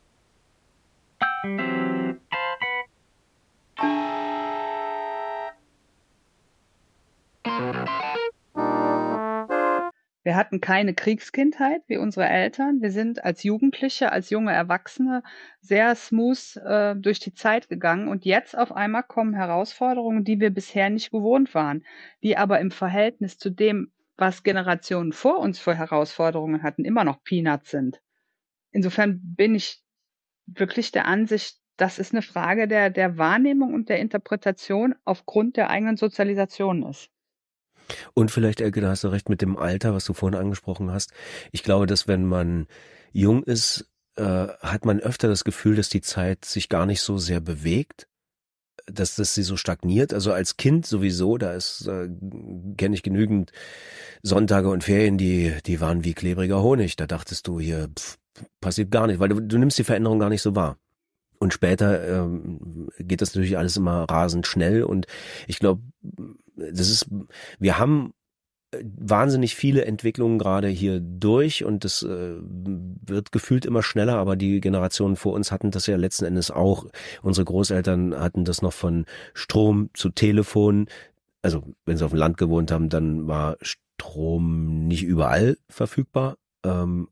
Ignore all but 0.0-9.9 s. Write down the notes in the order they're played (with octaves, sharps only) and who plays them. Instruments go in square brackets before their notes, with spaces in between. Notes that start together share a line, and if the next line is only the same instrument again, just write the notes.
[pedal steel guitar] F#5 G5 E6 G6
G3
E3 F#3 C4 G4 E5
C5 F5 A5 B5
B4 F#5 B5
[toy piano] D4 A5 C#6 [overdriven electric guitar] G#4 A4 [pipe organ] E5 G5 A#5
[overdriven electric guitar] A#3 C6
B2
B1
E5 C6
F#5 A5
A#4
[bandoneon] A#2 G3 D#4 [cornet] D4
[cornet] A3
[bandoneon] D4 G#4 C5 [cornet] F4